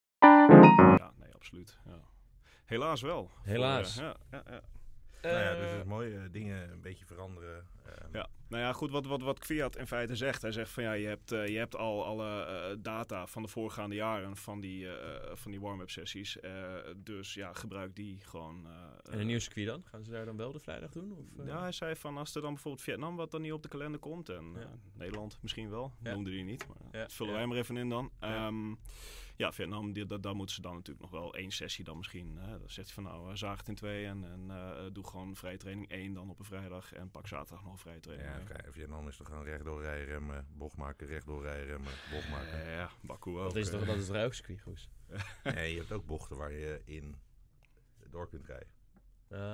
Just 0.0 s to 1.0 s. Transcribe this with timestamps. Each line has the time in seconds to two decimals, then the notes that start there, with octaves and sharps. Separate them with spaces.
0.22 D4 D5 G5 A#5 B5
0.49 D3 D#3 F3 G#3 C4
0.63 A#5 D#7
0.78 G#1 F#2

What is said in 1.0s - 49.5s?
Ja, nee, absoluut. Ja. Helaas wel. Helaas. Voor, eh, ja, ja, ja. Nou ja, dus Eh, het is mooi, eh, dingen een beetje veranderen. Ehm, Ja, nou ja, goed, wat, wat, wat Kviat in feite zegt. Hij zegt van ja, je hebt, eh, je hebt al alle eh, data van de voorgaande jaren van die, eh, van die warm-up sessies. Dus ja, gebruik die gewoon. en een nieuw circuit dan? Gaan ze daar dan wel de vrijdag doen? Of? Ja, hij zei van als er dan bijvoorbeeld Vietnam wat dan niet op de kalender komt en Ja. Nederland misschien wel, Ja. noemde hij niet, maar Ja, dat vullen wij maar even in dan. Ja. Ja, ja Vietnam, die, dat, daar moeten ze dan natuurlijk nog wel één sessie dan misschien. Hè. Dan zegt hij van nou, zaag het in twee en, en doe gewoon vrije training één dan op een vrijdag en pak zaterdag nog een vrije training. Ja, vrij- Vietnam is toch gewoon rechtdoor rijden, remmen, bocht maken, rechtdoor rijden, remmen, bocht maken. Eh, ja, Baku ook. dat is toch dat is Goes? Nee, je hebt ook bochten waar je in door kunt rijden. Ah,